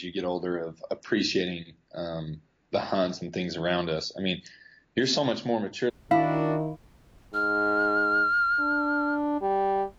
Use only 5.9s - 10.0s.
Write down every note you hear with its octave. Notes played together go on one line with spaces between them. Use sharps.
D#3 D4 E4 F#4 F5
G#2 F6
D4
G3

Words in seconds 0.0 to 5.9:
you get older of appreciating um, the hunts and things around us. I mean, you're so much more mature